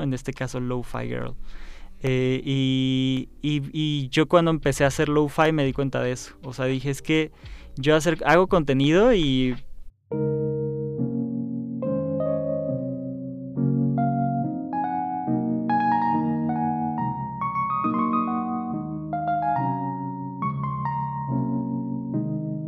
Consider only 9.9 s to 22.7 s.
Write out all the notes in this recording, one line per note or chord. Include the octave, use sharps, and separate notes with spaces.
D#2 C#3 G#3 D#4 A#4
C3 F3 A#3 C#4
F2 D#3 G#3 C#4 C5
D#5
C#5
C2 C3 F#3 C4
C#2 C#3 F#3 A#3 C#4
F5
A#2 F3 C4 D#4
G#5
F#5
C2 C3 F#3 A#3 D#4
G#5
G#5
A#5
A#5
F#2 D#3 A#3 D#4
F#5
G#5
C#2 C3 F3 G#3 A#5
C#6
C#6
D#6
A#2 F#3 A#3 D#4 D#6
C6
C#6
D#6
F#5
D#2 D#3 G#3 D#4
F5
F5
G#5
C3 F#3 C#4 A#5
D#2 C#3 F3 G#3 C#6
C6
A#5
C2 C3 F#3 A#3 C#4
C3 D#3 G#3 D#4